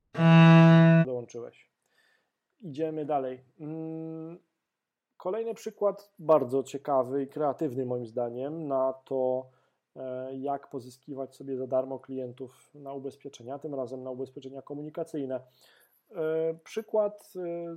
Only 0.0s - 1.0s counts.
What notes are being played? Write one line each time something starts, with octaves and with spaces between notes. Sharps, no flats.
E3